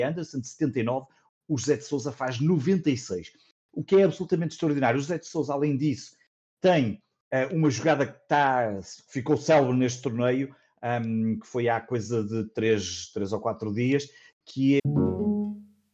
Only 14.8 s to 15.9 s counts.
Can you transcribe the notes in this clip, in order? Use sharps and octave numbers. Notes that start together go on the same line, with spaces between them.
D3
F#2
F#3
G#3